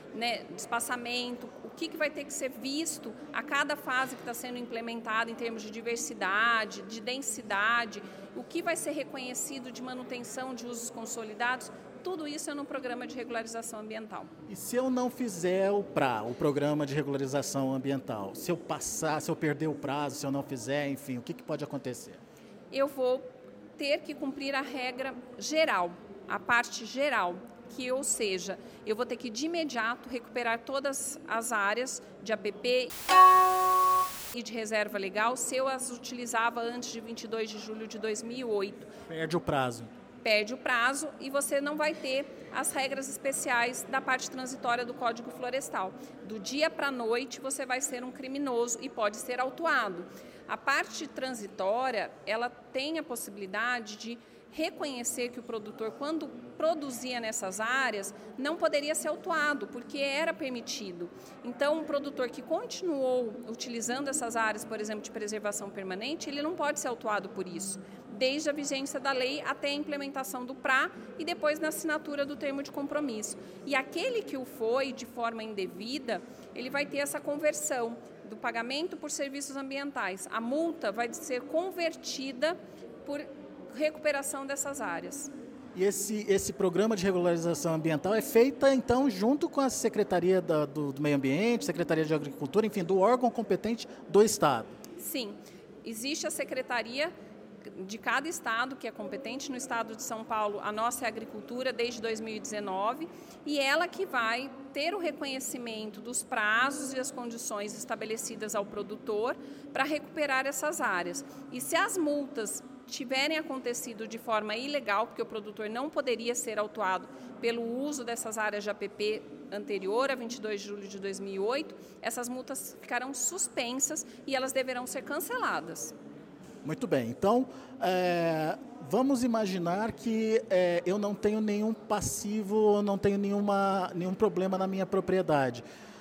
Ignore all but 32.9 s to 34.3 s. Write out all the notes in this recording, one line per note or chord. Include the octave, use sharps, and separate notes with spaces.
F#4 C#5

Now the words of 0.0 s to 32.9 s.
né, de espaçamento, que, que vai ter que ser visto a cada fase que está sendo implementada em termos de diversidade, de densidade, o que vai ser reconhecido de manutenção de usos consolidados, tudo isso é no programa de regularização ambiental. E se eu não fizer o PRA, o programa de regularização ambiental, se eu passar, se eu perder o prazo, se eu não fizer, enfim, o que, que pode acontecer? Eu vou ter que cumprir a regra geral, a parte geral, que ou seja, eu vou ter que de imediato recuperar todas as áreas de APP